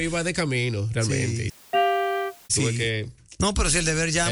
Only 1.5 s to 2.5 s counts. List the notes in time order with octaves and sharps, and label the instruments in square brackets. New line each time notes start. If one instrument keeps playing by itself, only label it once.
[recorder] G4 [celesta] F5 F7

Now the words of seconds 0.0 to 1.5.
iba de camino, realmente.